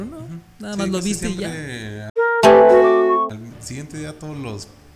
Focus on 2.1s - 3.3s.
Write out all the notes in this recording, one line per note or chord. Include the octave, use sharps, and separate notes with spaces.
A#4
A3 C4 G4 B4 G#5
F#4
D6
C#6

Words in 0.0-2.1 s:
No, nada Sí, más lo viste y ya.